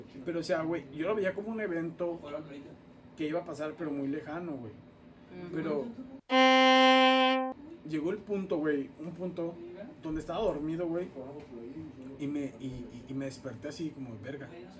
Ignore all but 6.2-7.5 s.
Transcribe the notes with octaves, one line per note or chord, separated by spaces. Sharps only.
C4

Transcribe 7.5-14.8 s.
llegó el punto, güey, un punto donde estaba dormido, güey, y me, y, y- y me desperté así como, verga.